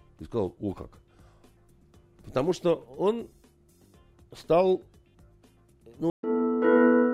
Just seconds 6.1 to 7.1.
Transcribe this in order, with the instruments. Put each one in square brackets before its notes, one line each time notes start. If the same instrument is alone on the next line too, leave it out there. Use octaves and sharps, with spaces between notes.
[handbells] B3 E4 A4
B3 E4 A4 B4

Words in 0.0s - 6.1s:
и сказал, о как. Потому что он стал, ну,